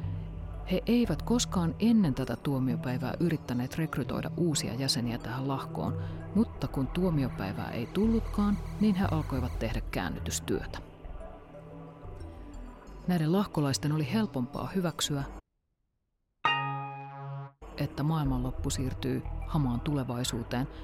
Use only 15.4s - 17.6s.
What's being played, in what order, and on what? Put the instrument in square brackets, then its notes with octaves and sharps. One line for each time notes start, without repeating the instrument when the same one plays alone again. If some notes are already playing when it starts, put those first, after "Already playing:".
[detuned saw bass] C#3 [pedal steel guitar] G#5 D#6 [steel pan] A#5